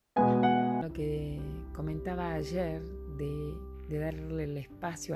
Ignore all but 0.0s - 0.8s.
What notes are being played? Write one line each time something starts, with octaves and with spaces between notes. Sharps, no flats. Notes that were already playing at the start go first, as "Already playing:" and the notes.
B2 G#3 B3 G#5
F#5